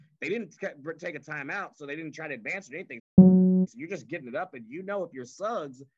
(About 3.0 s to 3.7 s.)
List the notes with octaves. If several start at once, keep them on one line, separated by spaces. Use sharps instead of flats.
F#3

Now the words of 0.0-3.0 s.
They didn't take a timeout, so they didn't try to advance or anything.